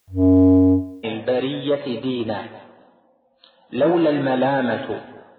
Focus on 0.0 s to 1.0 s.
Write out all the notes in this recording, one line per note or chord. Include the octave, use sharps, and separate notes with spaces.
F#2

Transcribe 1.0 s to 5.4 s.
البرية دينا. لولا الملامة